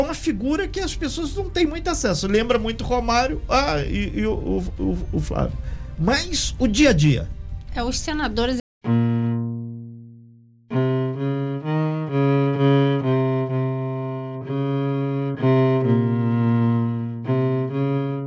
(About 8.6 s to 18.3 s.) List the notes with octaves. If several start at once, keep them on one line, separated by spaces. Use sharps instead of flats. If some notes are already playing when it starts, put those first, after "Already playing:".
A#2
C3
C#3
D#3
C#3
C#3
C3
C3
C#3
C3
A#2
C3
C#3